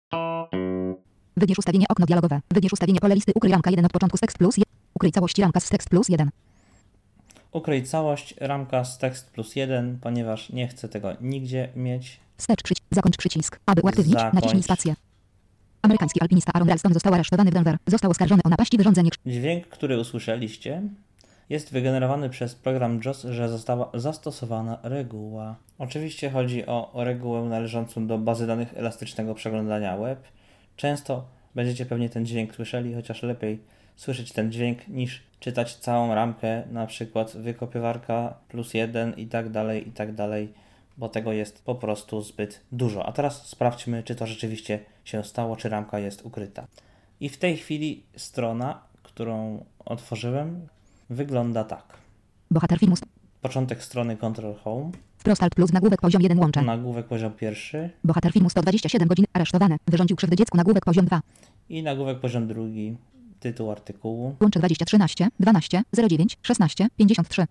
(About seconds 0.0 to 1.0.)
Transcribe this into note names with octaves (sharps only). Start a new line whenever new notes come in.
E3
F#2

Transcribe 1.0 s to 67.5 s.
Wybierz ustawienie okno dialogowe. Wybierz ustawienie pole listy ukryj ramka 1 od początku z tekst plus 1. Ukryj całości ramka z tekst plus 1. Ukryj całość, ramka z tekst plus 1, ponieważ nie chcę tego nigdzie mieć. Wstecz przycisk. Zakończ przycisk. Aby uaktywnić, Zakończ. naciśnij spację. Amerykański alpinista Aaron Ralston został aresztowany w Denver. Został oskarżony o napaść i wyrządzenie Dźwięk, który usłyszeliście, jest wygenerowany przez program JOS, że została zastosowana reguła. Oczywiście chodzi o regułę należącą do bazy danych elastycznego przeglądania web. Często będziecie pewnie ten dźwięk słyszeli, chociaż lepiej słyszeć ten dźwięk niż czytać całą ramkę, na przykład wykopywarka plus jeden i tak dalej, i tak dalej, bo tego jest po prostu zbyt dużo. A teraz sprawdźmy, czy to rzeczywiście się stało, czy ramka jest ukryta. I w tej chwili strona, którą otworzyłem, wygląda tak. Bohater filmu. Początek strony Control Home, Wprost alt plus nagłówek poziom 1 łącze. nagłówek poziom pierwszy Bohater filmu 127 godzin aresztowany. Wyrządził krzywdę dziecku nagłówek poziom 2. i nagłówek poziom drugi, tytuł artykułu, Łącze 2013 12 09 16 53.